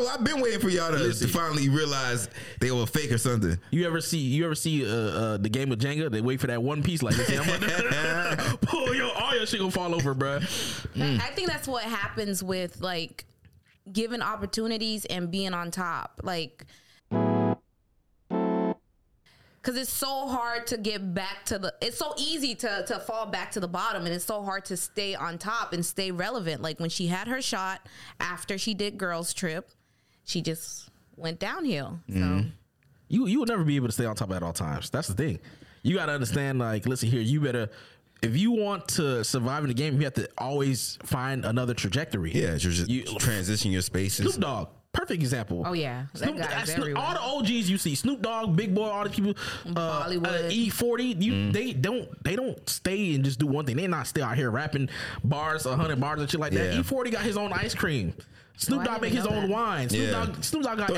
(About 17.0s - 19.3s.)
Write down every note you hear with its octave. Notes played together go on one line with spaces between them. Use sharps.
A2 F#3 B3 E4 G#4
F#3 A3 C4 E4 A4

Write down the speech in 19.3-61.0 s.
because it's so hard to get back to the it's so easy to to fall back to the bottom and it's so hard to stay on top and stay relevant. Like when she had her shot after she did girls trip, she just went downhill. So Mm-hmm. you you will never be able to stay on top at all times. That's the thing. You got to understand. Like, listen here. You better if you want to survive in the game, you have to always find another trajectory. Yeah, you're just You- transition your spaces. Snoop Dogg, perfect example. Oh, yeah. That Snoop, guy Snoop- all the OGs you see, Snoop Dogg, Big Boy, all the people, uh, uh, E40. You Mm. they don't they don't stay and just do one thing. They're not still out here rapping bars, hundred bars and shit like that. Yeah. E40 got his own ice cream. Snoop Dogg make his own that. wine. Snoop Yeah. Dogg, Snoop Dogg got Thought